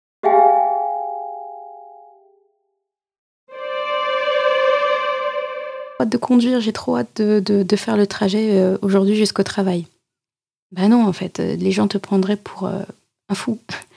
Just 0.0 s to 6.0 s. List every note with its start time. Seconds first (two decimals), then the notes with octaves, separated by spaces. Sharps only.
0.23 G4 G#4 E5 F5 G5 G#5
3.52 C5 D5